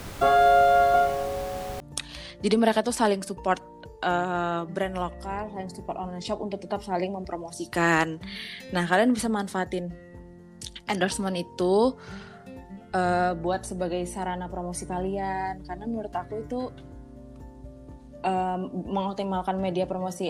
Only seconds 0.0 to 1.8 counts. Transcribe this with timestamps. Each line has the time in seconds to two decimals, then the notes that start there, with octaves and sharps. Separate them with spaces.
0.22 G#4 C#5 F5 F#5
0.94 F#5